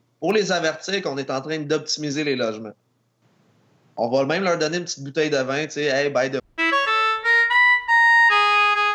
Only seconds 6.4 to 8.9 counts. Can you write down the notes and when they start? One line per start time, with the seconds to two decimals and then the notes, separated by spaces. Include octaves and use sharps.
6.58 E4
6.72 C#5
6.87 A4
7.24 A#4
7.50 B5
7.88 A#5
8.30 G#4
8.75 G#4